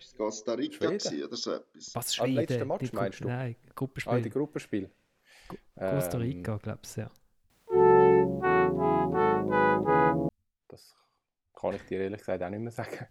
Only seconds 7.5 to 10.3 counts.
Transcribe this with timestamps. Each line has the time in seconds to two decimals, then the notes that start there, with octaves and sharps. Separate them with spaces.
7.71 C#2 C#3 F#3 F#4 A4
8.42 E2 C#3 F#3 F#4 A4
8.78 E4 G#4
9.13 G#1 G#2 F#3 F#4 A4
9.49 G#4 B4
9.85 D#2 C#3 E3 G#4 B4